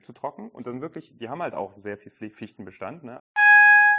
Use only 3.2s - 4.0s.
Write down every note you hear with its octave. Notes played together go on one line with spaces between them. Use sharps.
G#5